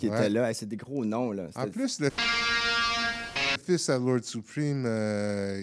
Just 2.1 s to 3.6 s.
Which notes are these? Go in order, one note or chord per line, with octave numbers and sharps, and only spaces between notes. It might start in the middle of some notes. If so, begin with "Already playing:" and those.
A#3
C#3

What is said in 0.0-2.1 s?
qui Ouais. était là. C'est des gros noms, là. En plus, le